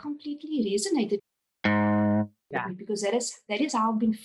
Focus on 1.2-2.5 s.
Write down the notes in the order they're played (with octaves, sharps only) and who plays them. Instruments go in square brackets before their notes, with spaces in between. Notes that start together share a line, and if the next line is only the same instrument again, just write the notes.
[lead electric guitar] G#2